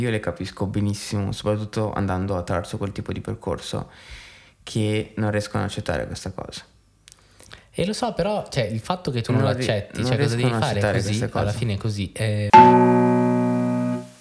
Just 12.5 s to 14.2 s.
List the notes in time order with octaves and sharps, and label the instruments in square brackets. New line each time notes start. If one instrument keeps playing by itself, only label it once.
[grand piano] B2 F#3 [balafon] A5